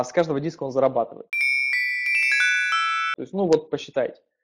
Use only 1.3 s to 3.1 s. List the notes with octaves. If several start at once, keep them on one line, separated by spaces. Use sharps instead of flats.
D7
C#7
B6
D7
E7
C#7
G#6
F#6
E6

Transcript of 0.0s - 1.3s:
с каждого диска он зарабатывает.